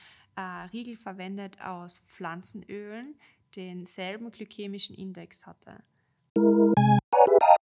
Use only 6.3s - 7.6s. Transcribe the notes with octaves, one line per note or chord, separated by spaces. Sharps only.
G#3 E4 A#4
C3 G#3 G#5 G#6
B4 C#5 D5 F#5 G#5 A#5
G4 G#4 B4 E5
D#5 F5 G5 A5 A#5 D#6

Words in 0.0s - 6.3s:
äh, Riegel verwendet aus Pflanzenölen, denselben glykämischen Index hatte.